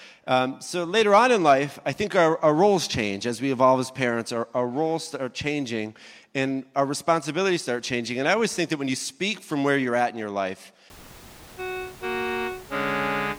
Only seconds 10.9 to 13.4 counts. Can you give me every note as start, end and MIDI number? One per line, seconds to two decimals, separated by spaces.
11.58 11.89 66
12.02 12.46 58
12.02 12.60 66
12.71 13.31 50
12.71 13.31 56
12.71 13.25 61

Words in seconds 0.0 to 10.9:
Um, so later on in life, I think our, our roles change as we evolve as parents. Our, our roles start changing and our responsibilities start changing. And I always think that when you speak from where you're at in your life,